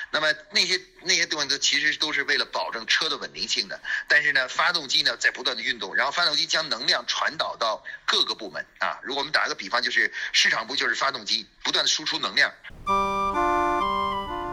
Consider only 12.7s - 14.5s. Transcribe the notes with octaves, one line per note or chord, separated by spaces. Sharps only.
G3 D6
D4 F4 D6
G3 C6
B5
D4 F4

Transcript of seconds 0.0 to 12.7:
那么那些那些地方都其实都是为了保证车的稳定性的，但是呢，发动机呢在不断的运动，然后发动机将能量传导到各个部门啊。如果我们打个比方，就是市场部就是发动机，不断的输出能量。